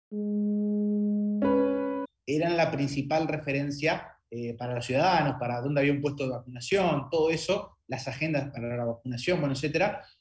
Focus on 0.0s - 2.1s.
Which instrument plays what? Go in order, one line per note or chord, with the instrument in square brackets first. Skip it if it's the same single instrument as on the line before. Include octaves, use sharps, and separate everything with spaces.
[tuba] G#3
[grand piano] C#4 B4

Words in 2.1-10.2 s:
eran la principal referencia eh, para los ciudadanos, para dónde había un puesto de vacunación, todo eso, las agendas para la vacunación, bueno, etcétera,